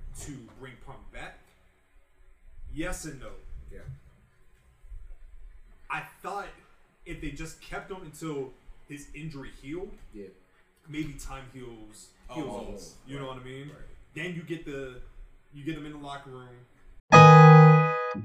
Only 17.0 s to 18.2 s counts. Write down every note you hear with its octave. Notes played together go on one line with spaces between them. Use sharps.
D#3 B4 D#5 G#5